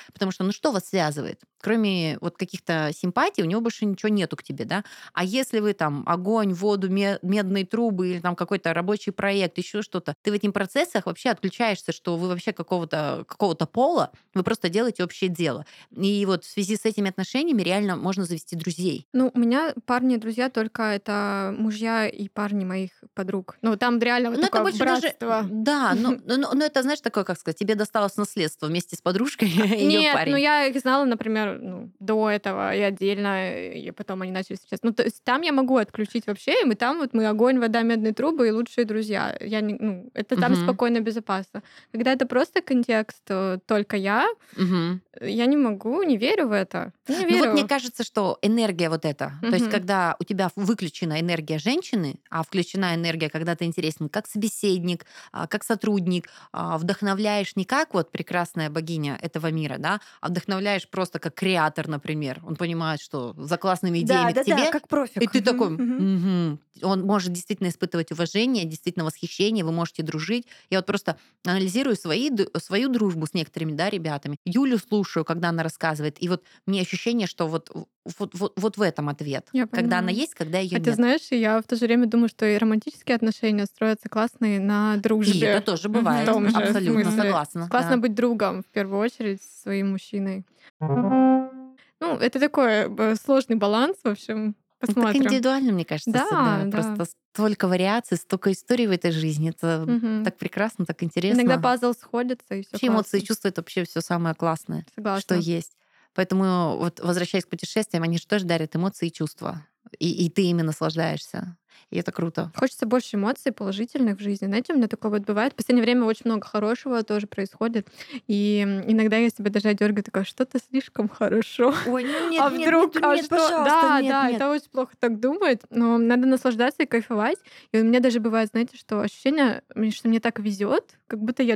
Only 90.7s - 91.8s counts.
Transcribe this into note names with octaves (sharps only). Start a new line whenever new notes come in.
D#3
C#3
B3
G3
C4